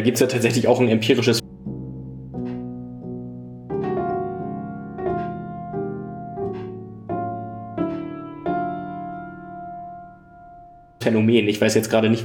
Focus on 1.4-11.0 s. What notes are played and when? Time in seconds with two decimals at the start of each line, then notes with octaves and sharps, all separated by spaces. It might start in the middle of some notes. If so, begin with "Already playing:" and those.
Already playing: C2 C3 D#3 F#3
1.66 C2 C3 D#3 F#3
2.34 B2 F#3 B3
3.02 B2 F#3 B3
3.70 D#2 C#3 F3 G#3 G4
3.84 F#4
3.97 F4
4.09 F#4
4.37 D#2 C#3 F3 G#3
4.98 F#4
5.06 E2 C3 D#3 G#3 F4
5.73 E2 C3 D#3 G#3 G4
6.37 G4
6.41 A2 F#3 A3 C#4 F#4
7.09 A2 F#3 A3 C#4 F4
7.77 F#2 D3 F#3 E4
8.46 D3 F#3 F4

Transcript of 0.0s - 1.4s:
gibt's ja tatsächlich auch ein empirisches